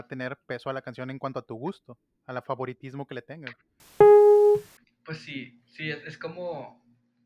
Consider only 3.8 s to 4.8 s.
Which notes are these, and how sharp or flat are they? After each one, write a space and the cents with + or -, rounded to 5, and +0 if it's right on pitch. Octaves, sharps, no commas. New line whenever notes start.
G#4 +0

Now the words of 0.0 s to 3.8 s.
a tener peso a la canción en cuanto a tu gusto, a la favoritismo que le tengas.